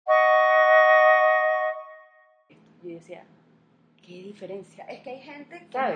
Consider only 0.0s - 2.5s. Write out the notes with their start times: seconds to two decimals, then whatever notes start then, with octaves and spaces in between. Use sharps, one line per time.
0.07 D#5 F#5 C#6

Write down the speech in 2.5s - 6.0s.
esto. Y yo decía, qué diferencia. Es que hay gente que ¿Sabes?